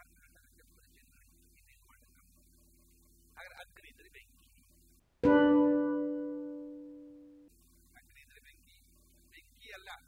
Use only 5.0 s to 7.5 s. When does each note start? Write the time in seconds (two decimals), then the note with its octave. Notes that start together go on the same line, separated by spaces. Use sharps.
5.24 D4 B4